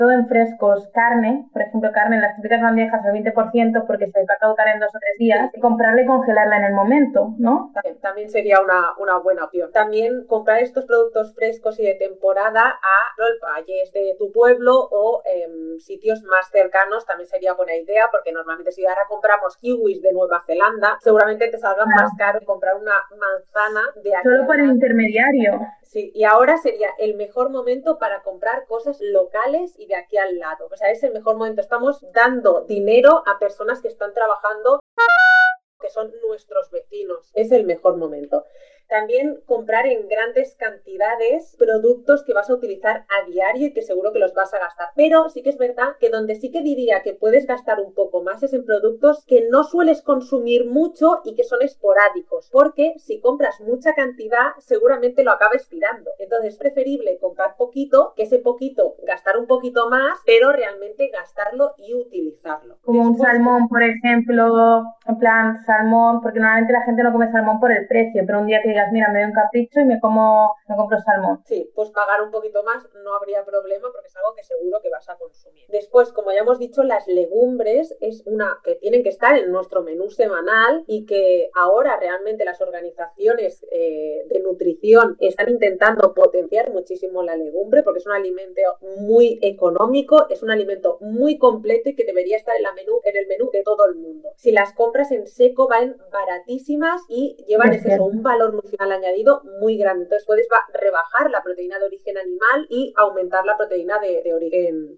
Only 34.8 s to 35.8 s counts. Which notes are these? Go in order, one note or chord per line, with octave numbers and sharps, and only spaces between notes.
A#4
F5
F#5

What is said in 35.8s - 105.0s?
que son nuestros vecinos. Es el mejor momento. También comprar en grandes cantidades productos que vas a utilizar a diario y que seguro que los vas a gastar. Pero sí que es verdad que donde sí que diría que puedes gastar un poco más es en productos que no sueles consumir mucho y que son esporádicos. Porque si compras mucha cantidad, seguramente lo acabes tirando. Entonces es preferible comprar poquito, que ese poquito gastar un poquito más, pero realmente gastarlo y utilizarlo. Como un salmón, por ejemplo, en plan salmón, porque normalmente la gente no come salmón por el precio, pero un día que mira, me doy un capricho y me como, me compro salmón. Sí, pues pagar un poquito más no habría problema porque es algo que seguro que vas a consumir. Después, como ya hemos dicho, las legumbres es una que tienen que estar en nuestro menú semanal y que ahora realmente las organizaciones eh, de nutrición están intentando potenciar muchísimo la legumbre porque es un alimento muy económico, es un alimento muy completo y que debería estar en, la menú, en el menú de todo el mundo. Si las compras en seco van baratísimas y llevan eso, un valor nutricional añadido muy grande. Entonces puedes rebajar la proteína de origen animal y aumentar la proteína de, origen